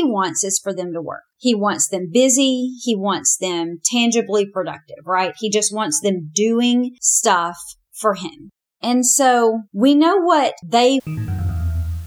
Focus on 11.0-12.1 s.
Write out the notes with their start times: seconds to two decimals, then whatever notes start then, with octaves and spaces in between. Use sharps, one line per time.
11.07 D#3
11.17 A2
11.28 F#2
11.38 F2
11.49 E2